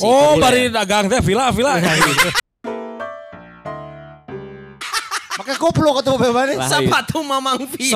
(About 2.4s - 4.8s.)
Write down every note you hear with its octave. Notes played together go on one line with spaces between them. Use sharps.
A#3 E4 G4 A4 B4
D5 E5 C#6 D6 G6
A#1
D2 E4 D#5 C6
C#2 G3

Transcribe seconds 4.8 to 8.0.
Pakai koplo atau bagaimana? Lah, Sepatu Mamang Villa.